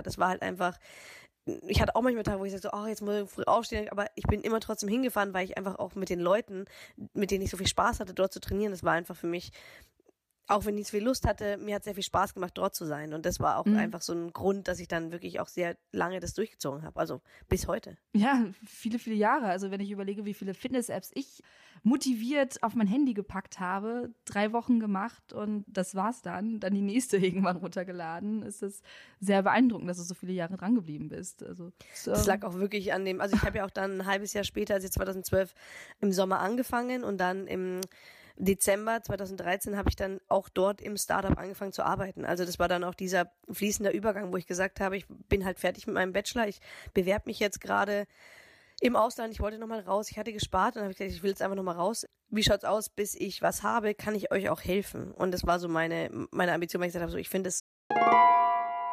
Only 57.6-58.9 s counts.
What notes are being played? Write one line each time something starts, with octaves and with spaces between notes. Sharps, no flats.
G#5
F5
C#6
D6
B5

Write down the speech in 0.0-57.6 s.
Das war halt einfach, ich hatte auch manchmal Tage, wo ich sagte, so, oh, jetzt muss ich früh aufstehen, aber ich bin immer trotzdem hingefahren, weil ich einfach auch mit den Leuten, mit denen ich so viel Spaß hatte, dort zu trainieren, das war einfach für mich auch wenn ich viel Lust hatte, mir hat sehr viel Spaß gemacht, dort zu sein. Und das war auch mhm. einfach so ein Grund, dass ich dann wirklich auch sehr lange das durchgezogen habe. Also bis heute. Ja, viele, viele Jahre. Also wenn ich überlege, wie viele Fitness-Apps ich motiviert auf mein Handy gepackt habe, drei Wochen gemacht und das war's dann, dann die nächste irgendwann runtergeladen, ist das sehr beeindruckend, dass du so viele Jahre dran geblieben bist. Also so. Das lag auch wirklich an dem, also ich habe ja auch dann ein halbes Jahr später, also 2012 im Sommer angefangen und dann im Dezember 2013 habe ich dann auch dort im Startup angefangen zu arbeiten. Also das war dann auch dieser fließende Übergang, wo ich gesagt habe, ich bin halt fertig mit meinem Bachelor. Ich bewerbe mich jetzt gerade im Ausland. Ich wollte nochmal raus. Ich hatte gespart und habe gesagt, ich will jetzt einfach nochmal raus. Wie schaut's aus, bis ich was habe, kann ich euch auch helfen. Und das war so meine, meine Ambition, weil ich gesagt habe, so, ich finde es